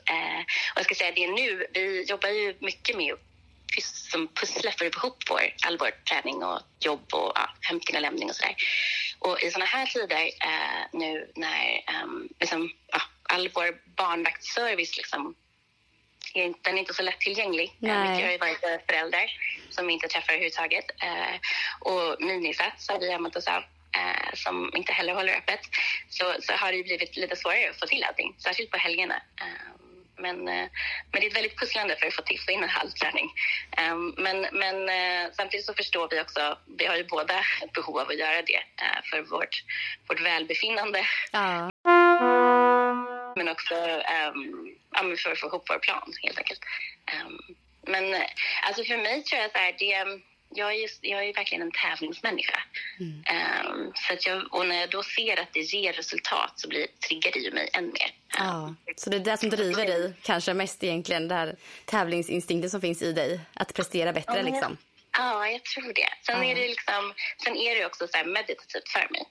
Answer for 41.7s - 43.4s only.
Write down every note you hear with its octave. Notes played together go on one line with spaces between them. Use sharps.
F4
B3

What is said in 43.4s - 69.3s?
men också men för att få ihop vår plan helt enkelt. Um, men alltså för mig tror jag här, det jag är, just, jag är verkligen en tävlingsmänniska. Um, så att jag, och när jag då ser att det ger resultat så blir, triggar det ju mig än mer. Ja, så det är det som driver dig kanske mest egentligen, den här tävlingsinstinkten som finns i dig. Att prestera bättre liksom. Ja, jag tror det. Sen är det liksom, sen är det också så meditativt för mig.